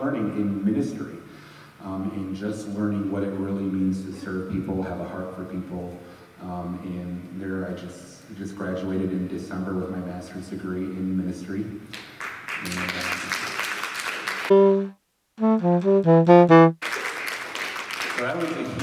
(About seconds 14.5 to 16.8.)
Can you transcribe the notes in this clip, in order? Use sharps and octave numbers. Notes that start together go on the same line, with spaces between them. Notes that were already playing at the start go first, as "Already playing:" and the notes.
Already playing: G3
A3
F3
G3
E3
F3
E3